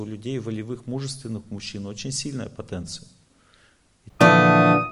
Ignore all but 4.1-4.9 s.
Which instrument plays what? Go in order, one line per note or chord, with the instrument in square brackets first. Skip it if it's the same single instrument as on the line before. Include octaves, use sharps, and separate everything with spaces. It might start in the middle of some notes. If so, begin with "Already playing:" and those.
[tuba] A#2 [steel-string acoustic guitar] D3 E3 F3 [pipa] A3 [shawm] D#6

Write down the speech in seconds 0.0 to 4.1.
у людей волевых, мужественных мужчин очень сильная потенция. И